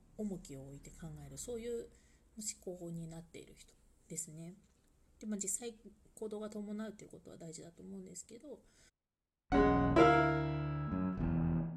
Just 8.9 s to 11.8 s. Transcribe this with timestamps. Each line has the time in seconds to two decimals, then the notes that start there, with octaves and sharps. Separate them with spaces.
9.52 E1 B1 G#3 C#4 F#5
9.96 D2 E4 A#4 F5
10.92 F#2
11.17 F1 E2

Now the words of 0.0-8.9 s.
う重きを置いて考える。そういう思考になっている人ですね。でまあ、実際行動が伴うということは大事だと思うんですけど。